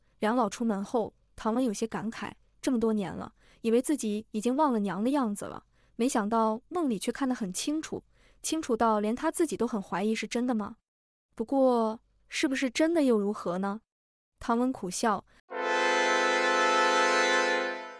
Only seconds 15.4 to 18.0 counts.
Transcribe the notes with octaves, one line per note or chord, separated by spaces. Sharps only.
G#3 C4 F4 A4 B4 E5